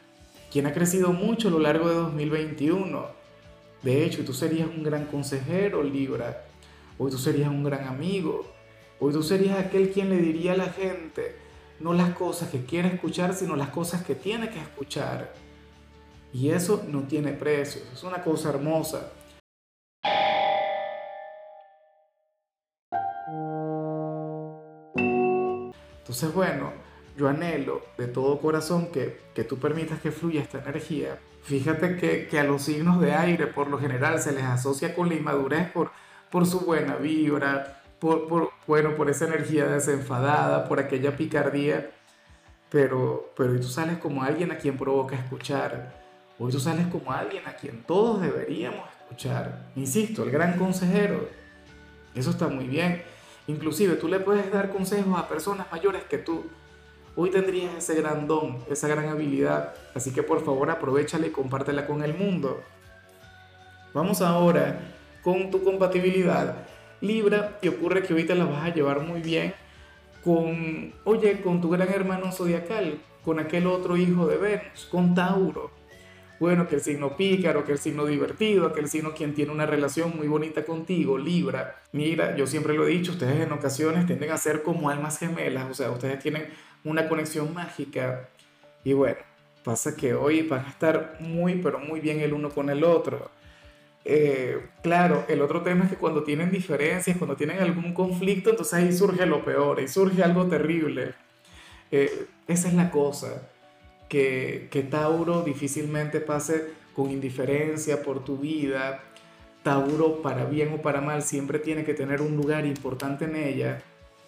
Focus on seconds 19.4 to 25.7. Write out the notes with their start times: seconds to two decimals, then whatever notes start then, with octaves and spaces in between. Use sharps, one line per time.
20.05 D5 D#5 F5 G5 G#5
22.92 F5 G5
23.29 D#3
24.96 G1 F#4 E7